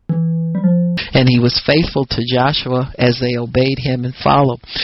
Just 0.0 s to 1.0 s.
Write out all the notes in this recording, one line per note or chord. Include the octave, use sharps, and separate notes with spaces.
E3
G3
F3